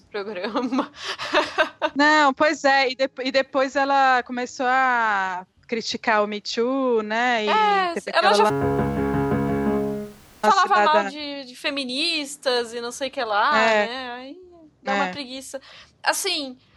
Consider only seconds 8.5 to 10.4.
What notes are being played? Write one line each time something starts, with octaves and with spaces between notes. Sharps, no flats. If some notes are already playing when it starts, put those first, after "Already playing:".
Already playing: C#3
C#2
C#2
C#3
C#3
C#2
C#3
G#3